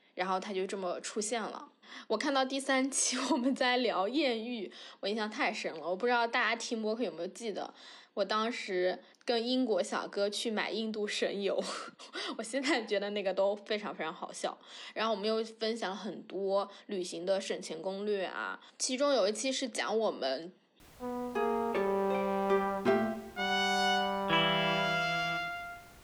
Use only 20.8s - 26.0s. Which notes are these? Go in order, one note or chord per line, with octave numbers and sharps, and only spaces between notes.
B3
A#3 G#4
G3 G4 A4 C#5
C5 G5
G4
A#2 A3 F4 G4 E5
G3 F#5
E3 E4 F5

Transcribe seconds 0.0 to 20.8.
然后它就这么出现了。我看到第三期 我们在聊艳遇，我印象太深了，我不知道大家听播客有没有记得。我当时跟英国小哥去买印度神油，我现在觉得那个都非常非常好笑。然后我们又分享了很多旅行的省钱攻略啊，其中有一期是讲我们